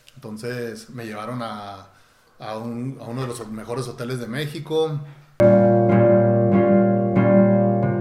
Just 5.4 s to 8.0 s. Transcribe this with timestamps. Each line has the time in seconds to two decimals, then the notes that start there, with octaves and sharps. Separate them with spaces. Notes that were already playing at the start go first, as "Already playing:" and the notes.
Already playing: A#2 G3 C#4 F4
5.89 A#2 G3 C#4 F4
6.52 A#2 G3 C#4 F4
7.15 A#2 G3 C#4 F4
7.82 C3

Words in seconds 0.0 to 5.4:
Entonces me llevaron a, a, un- a uno de los mejores hoteles de México.